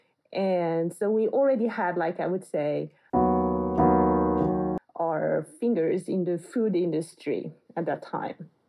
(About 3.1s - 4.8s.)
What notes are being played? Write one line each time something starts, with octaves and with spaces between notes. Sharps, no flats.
D#2 D#3 F#3 B3
D#2 D#3 F#3 B3
D#2 D#3 F#3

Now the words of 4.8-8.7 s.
our fingers in the food industry at that time.